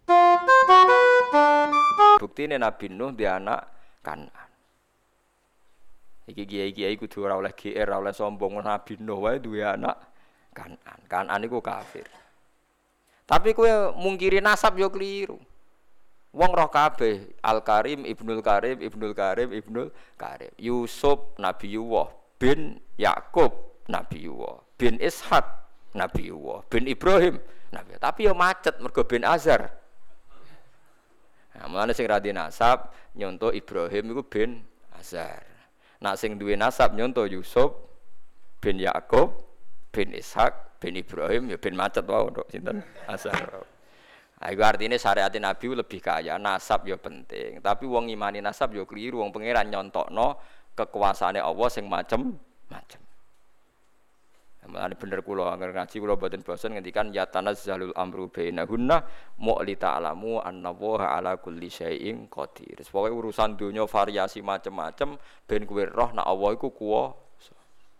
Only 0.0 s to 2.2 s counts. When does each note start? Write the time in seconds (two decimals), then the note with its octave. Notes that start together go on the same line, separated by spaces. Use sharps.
0.09 F4
0.48 C5
0.69 F#4
0.88 B4
1.33 D4
1.72 D6
1.98 G#4